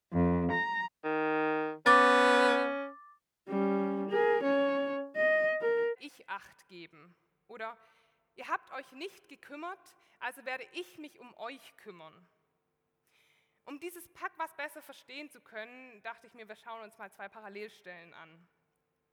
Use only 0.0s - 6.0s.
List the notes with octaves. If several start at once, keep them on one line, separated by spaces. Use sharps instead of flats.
F2
A#5
D#3
B3 C#4 D6 A6
G3 C#4
G#4 A#4
C#4 C#5
D#5
A#4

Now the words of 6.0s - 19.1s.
ich Acht geben. Oder ihr habt euch nicht gekümmert, also werde ich mich um euch kümmern. Um dieses Pack besser verstehen zu können, dachte ich mir, wir schauen uns mal zwei Parallelstellen an.